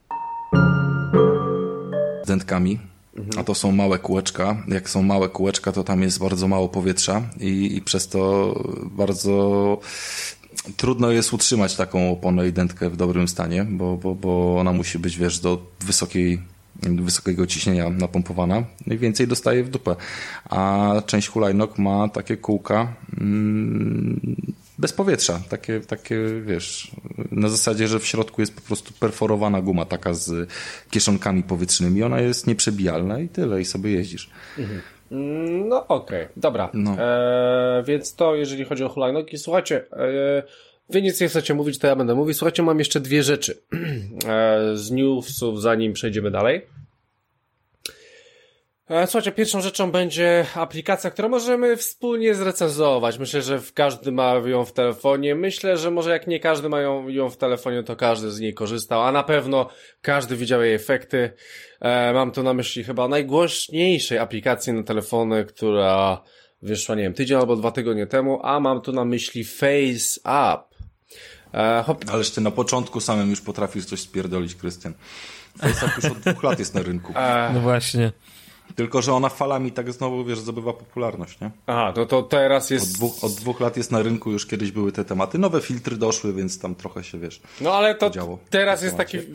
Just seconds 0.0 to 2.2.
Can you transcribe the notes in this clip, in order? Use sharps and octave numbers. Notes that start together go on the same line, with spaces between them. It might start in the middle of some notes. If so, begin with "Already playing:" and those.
A#5
F2 C#3 G#4 F6
C#3 F#3 A4 B4 D6
D5 D#5